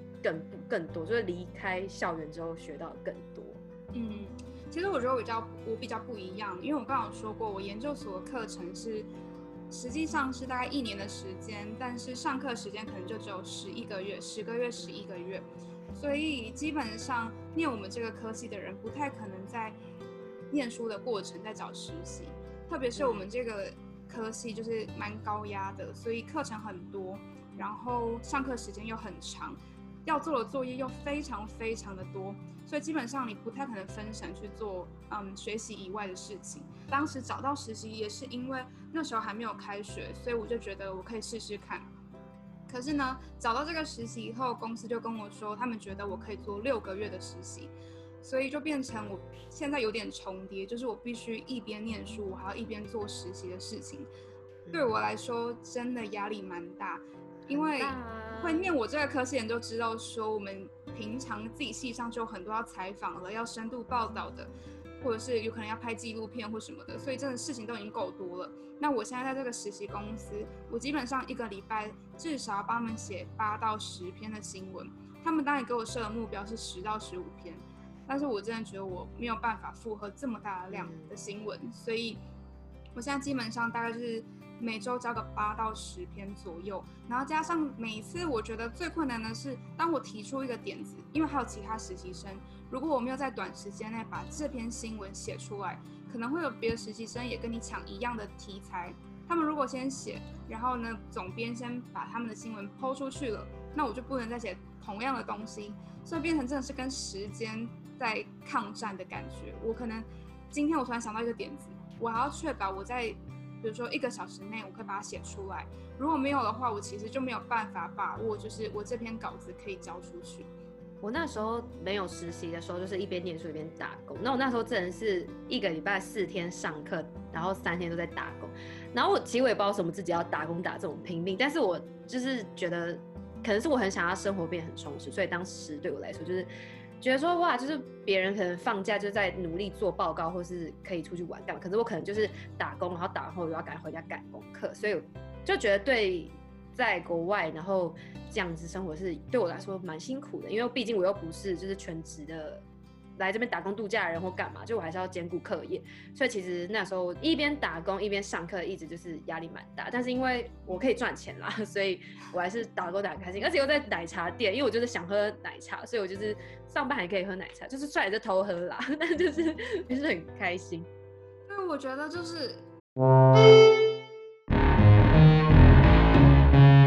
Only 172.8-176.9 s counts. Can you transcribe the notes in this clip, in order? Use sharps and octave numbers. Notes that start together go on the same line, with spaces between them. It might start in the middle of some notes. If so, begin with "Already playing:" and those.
C3
A4
D1
G#2
D1
D#3
E1
C#2
A1
C#2
C#3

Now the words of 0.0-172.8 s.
更更多，就是离开校园之后学到更多。嗯，其实我觉得我比较我比较不一样，因为我刚刚有说过，我研究所的课程是实际上是大概一年的时间，但是上课时间可能就只有十一个月，十个月，十一个月。所以基本上念我们这个科系的人不太可能在念书的过程在找实习，特别是我们这个科系就是蛮高压的，所以课程很多，然后上课时间又很长，要做的作业又非常非常的多，所以基本上你不太可能分神去做嗯学习以外的事情。当时找到实习也是因为那时候还没有开学，所以我就觉得我可以试试看。可是呢，找到这个实习以后，公司就跟我说，他们觉得我可以做六个月的实习，所以就变成我现在有点重叠，就是我必须一边念书，我还要一边做实习的事情。对我来说，真的压力蛮大，因为会念我这个科系人都知道，说我们平常自己系上就有很多要采访了，要深度报道的。或者是有可能要拍纪录片或什么的，所以真的事情都已经够多了。那我现在在这个实习公司，我基本上一个礼拜至少要帮他们写八到十篇的新闻。他们当然给我设的目标是十到十五篇，但是我真的觉得我没有办法负荷这么大的量的新闻，所以我现在基本上大概就是。每周交个八到十篇左右，然后加上每次，我觉得最困难的是，当我提出一个点子，因为还有其他实习生，如果我没有在短时间内把这篇新闻写出来，可能会有别的实习生也跟你抢一样的题材。他们如果先写，然后呢，总编先把他们的新闻抛出去了，那我就不能再写同样的东西，所以变成真的是跟时间在抗战的感觉。我可能今天我突然想到一个点子，我还要确保我在。比如说一个小时内我可以把它写出来，如果没有的话，我其实就没有办法把握，就是我这篇稿子可以交出去。我那时候没有实习的时候，就是一边念书一边打工。那我那时候真的是一个礼拜四天上课，然后三天都在打工。然后我其实我也不知道什么自己要打工打这种拼命，但是我就是觉得可能是我很想要生活变得很充实，所以当时对我来说就是。觉得说哇，就是别人可能放假就在努力做报告，或是可以出去玩干嘛，可是我可能就是打工，然后打完后又要赶回家赶功课，所以就觉得对在国外然后这样子生活是对我来说蛮辛苦的，因为毕竟我又不是就是全职的。来这边打工度假的人或干嘛，就我还是要兼顾课业，所以其实那时候一边打工一边上课，一直就是压力蛮大。但是因为我可以赚钱啦， 所以我还是打工打得开心。而且又在奶茶店，因为我就是想喝奶茶，所以我就是上班还可以喝奶茶，就是虽然是偷喝啦， 但就是就是很开心。因为我觉得就是